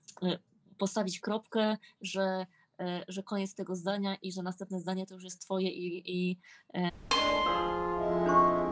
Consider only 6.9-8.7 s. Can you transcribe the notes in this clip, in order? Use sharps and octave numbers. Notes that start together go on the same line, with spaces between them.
A2 G#3 D4 C6
F3 F4 G#4 B4 E6
F2 G#3 E4
D4 C5 C#6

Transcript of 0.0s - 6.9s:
e, postawić kropkę, że, że koniec tego zdania i że następne zdanie to już jest twoje i, i